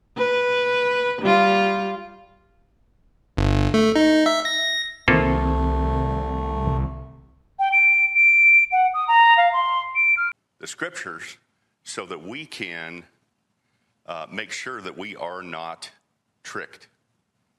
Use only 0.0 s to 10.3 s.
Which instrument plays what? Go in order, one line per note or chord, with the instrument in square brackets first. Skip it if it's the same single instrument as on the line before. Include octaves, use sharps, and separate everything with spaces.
[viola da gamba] B4
G3 F4
[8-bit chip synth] G1
A3
D#4
E5
A#6
[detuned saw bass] C2 [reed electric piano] D#3 C4 [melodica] A3 [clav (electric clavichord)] A#3 F4 A4
[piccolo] G5
D7
D7
F#5
D#6
A#5
F5
C6
D7
F6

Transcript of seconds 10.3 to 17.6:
the scriptures so that we can uh, make sure that we are not tricked.